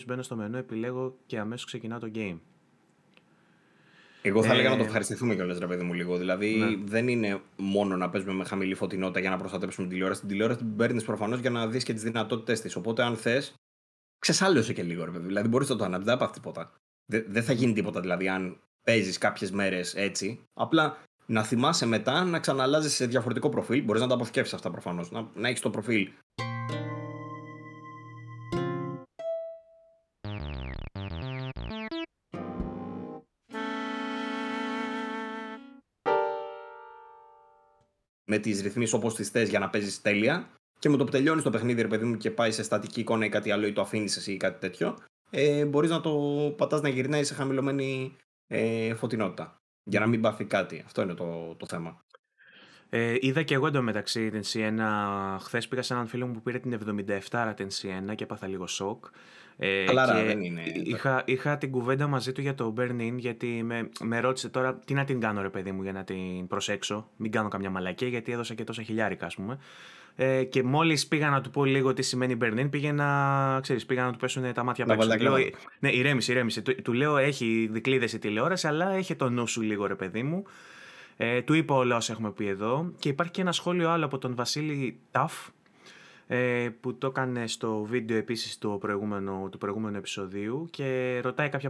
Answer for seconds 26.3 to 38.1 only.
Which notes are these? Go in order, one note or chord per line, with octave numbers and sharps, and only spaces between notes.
A#2 C5 G5 C6 C#6 B6
D#3 D4
C#3 F3 C4 F4
E5
G#2
D2
C2
D1
G2
E2
C3
C3
A#1
A3
E4
B1 G2 D#3 F3 G#3 C4
F4
A3 B3 C#4
G4 A4 A#4 D5